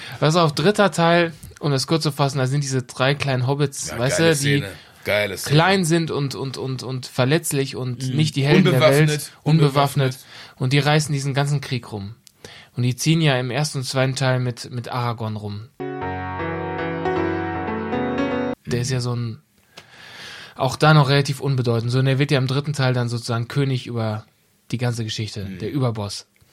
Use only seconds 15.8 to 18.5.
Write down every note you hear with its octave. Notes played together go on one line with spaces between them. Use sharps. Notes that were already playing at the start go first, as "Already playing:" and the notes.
Already playing: C#3 F#4
F#2
E3
E3
F#4
F#2 E4
F#2
A3
C#3 B3
C#4
B3